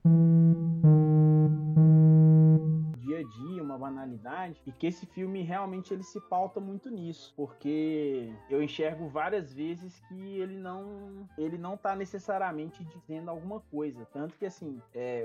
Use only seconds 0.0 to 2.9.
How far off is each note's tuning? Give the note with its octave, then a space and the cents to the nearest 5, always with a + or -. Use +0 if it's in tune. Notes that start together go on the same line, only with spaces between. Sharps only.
E3 +0
D#3 -15
D#3 +25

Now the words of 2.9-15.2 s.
dia a dia, uma banalidade, e que esse filme realmente ele se pauta muito nisso, porque eu enxergo várias vezes que ele não ele não tá necessariamente dizendo alguma coisa, tanto que assim, é,